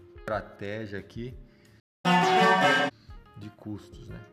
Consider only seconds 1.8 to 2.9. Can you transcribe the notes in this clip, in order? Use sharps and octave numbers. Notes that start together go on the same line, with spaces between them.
F3 B3
B2 F#4
F#3 A3
C3 C4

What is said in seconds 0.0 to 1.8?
estratégia aqui